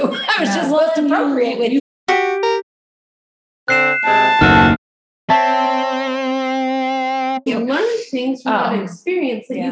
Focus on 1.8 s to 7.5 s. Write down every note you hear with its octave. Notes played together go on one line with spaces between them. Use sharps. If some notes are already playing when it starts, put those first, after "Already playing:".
F#4 G4
A#4
D3 C4 F#6 C7 E7
C3 G#3 C4 A5
F#1 D#2 D#3 A3 C4 F#4 F6
C4 C#5 E5 A5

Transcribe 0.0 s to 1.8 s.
I was Yeah. just supposed to procreate with you.